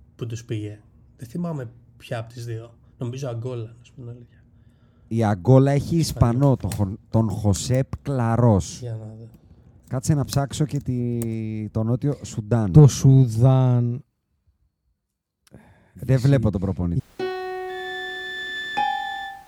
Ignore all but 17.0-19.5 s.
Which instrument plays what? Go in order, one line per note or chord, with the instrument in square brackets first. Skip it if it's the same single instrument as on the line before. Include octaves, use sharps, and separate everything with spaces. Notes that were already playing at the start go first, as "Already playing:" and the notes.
[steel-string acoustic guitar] F#4
[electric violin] A6
[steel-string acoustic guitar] G5 [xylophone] G#5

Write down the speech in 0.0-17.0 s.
που τους πήγε. Δεν θυμάμαι ποια από τις δύο. Νομίζω Αγκόλα, να σου πω την αλήθεια. Η Αγκόλα έχει Ισπανό, τον, Χο- τον Χωσέπ Κλαρός. Για να δω. Κάτσε να ψάξω και τη, το Νότιο Σουντάν. Το Σουδάν. Δεν βλέπω τον προπονητή.